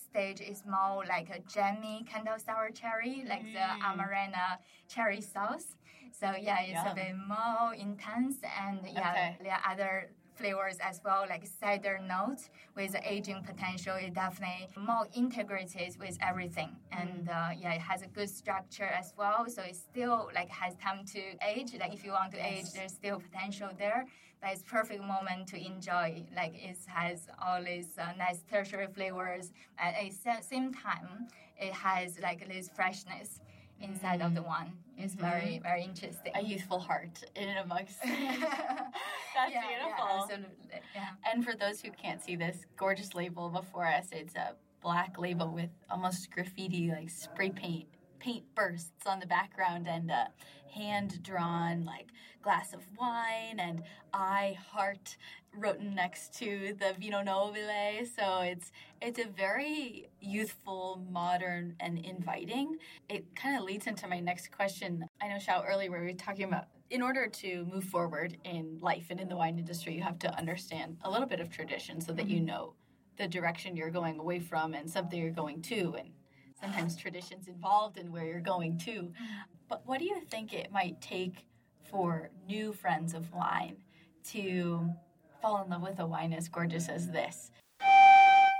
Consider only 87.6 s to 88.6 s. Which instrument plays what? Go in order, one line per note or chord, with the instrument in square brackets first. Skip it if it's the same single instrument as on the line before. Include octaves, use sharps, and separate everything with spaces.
[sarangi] G5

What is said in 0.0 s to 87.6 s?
stage, it's more like a jammy kind of sour cherry, like the mm. Amarena cherry sauce. So yeah, it's Yum. a bit more intense, and yeah, Okay. there are other flavors as well, like cider notes with the aging potential. It definitely more integrated with everything, and uh, yeah, it has a good structure as well. So it still like has time to age. Like if you want to age, there's still potential there, but it's perfect moment to enjoy. Like it has all these uh, nice tertiary flavors, at the same time, it has like this freshness inside of the one. It's very very interesting. A youthful heart in and amongst. That's yeah, beautiful. Yeah, absolutely. Yeah. And for those who can't see this gorgeous label before us, it's a black label with almost graffiti, like spray paint paint bursts on the background and a hand drawn like glass of wine and I heart written next to the Vino Nobile. So it's it's a very youthful, modern, and inviting. It kind of leads into my next question. I know Xiao earlier we were talking about in order to move forward in life and in the wine industry, you have to understand a little bit of tradition so that you mm-hmm. know the direction you're going away from and something you're going to and sometimes traditions involved in where you're going to. Mm-hmm. But what do you think it might take for new friends of wine to fall in love with a wine as gorgeous as this?